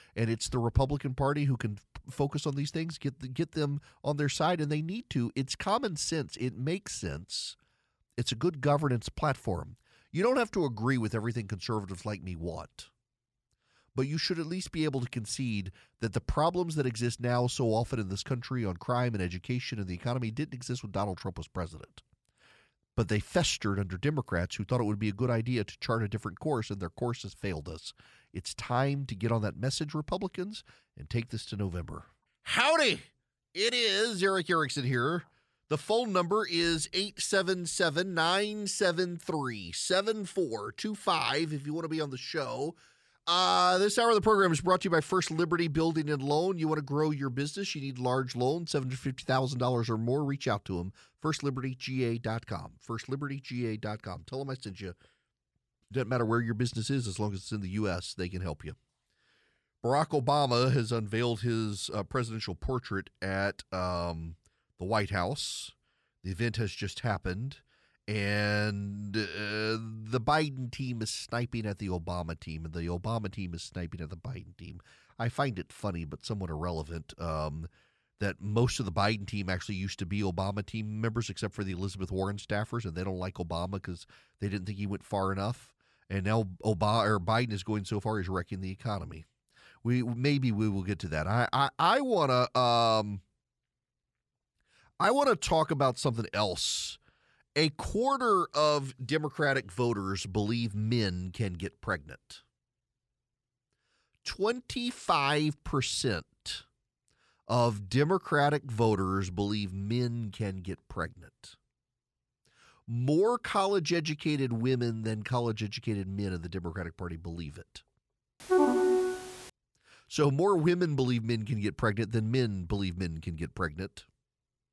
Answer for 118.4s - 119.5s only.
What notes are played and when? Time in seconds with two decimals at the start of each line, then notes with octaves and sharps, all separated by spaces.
118.51 F#4
118.59 D4
118.67 B3
118.75 F#4